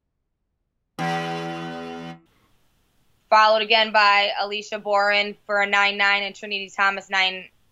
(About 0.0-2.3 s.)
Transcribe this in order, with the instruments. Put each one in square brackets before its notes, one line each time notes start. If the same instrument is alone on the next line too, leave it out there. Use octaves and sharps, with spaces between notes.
[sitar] E2